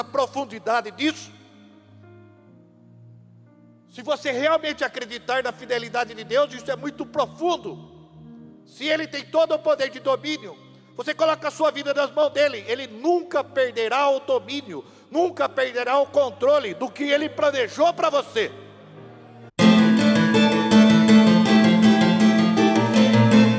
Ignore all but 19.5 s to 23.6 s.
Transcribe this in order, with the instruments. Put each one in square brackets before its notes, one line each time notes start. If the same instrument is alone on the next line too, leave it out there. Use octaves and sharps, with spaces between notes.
[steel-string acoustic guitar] F3 A3 C4 G4
E3
A3 D4 A4
E3
A3 D4 A4
E3
A3 D4 A4
E3
A3 D4 A4
F3
A3 E4 G4
F3
A3 E4 G4
F3
A3 E4 G4
F3
A3 E4 G4
A#2
A3 C4 F4 A4
A#2
A3 C4 F4 A4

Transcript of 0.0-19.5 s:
a profundidade disso? Se você realmente acreditar na fidelidade de Deus, isso é muito profundo. Se ele tem todo o poder de domínio, você coloca a sua vida nas mãos dele, ele nunca perderá o domínio nunca perderá o controle do que ele planejou para você.